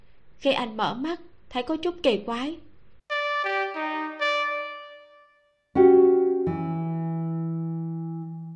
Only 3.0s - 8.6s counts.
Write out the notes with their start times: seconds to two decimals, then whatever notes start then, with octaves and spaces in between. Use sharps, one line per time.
3.10 D5
3.45 G4
3.76 D#4
4.20 D5
5.75 C#4 F#4 G4
6.47 E3